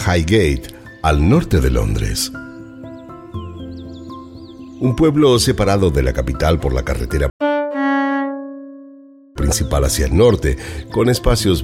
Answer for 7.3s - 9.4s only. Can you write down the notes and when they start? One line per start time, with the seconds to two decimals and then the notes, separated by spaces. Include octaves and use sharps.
7.41 D4
7.74 C#4